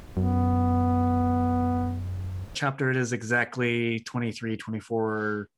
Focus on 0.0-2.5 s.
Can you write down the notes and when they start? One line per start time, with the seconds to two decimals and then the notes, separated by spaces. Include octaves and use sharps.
0.17 F#2 B3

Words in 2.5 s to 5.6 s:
chapter it is exactly 23 24